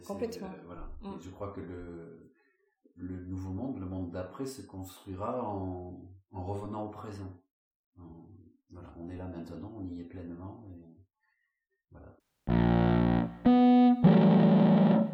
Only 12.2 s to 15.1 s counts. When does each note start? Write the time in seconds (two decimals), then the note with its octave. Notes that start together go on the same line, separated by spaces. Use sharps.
12.49 A#1
13.46 B3
14.04 E3 F#3 G3 A3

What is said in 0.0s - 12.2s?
Complètement. Euh, voilà. Mm. je crois que le, le nouveau monde, le monde d'après, se construira en, en revenant au présent. Voilà, on est là maintenant, on y est pleinement. Et, voilà,